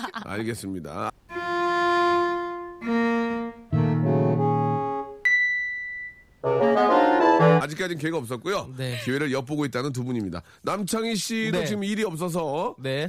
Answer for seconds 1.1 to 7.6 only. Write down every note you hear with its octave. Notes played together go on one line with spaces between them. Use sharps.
F4
A#3
A#2 D#3 A3 A#3 E5
C#3 F#3 A3
C#4 G#4
B6
C#2 C3
C#3 A#3
G#3 B3
F3 F#3 A#3 D4 D#4 F4
E2 E4 A5
D3 E3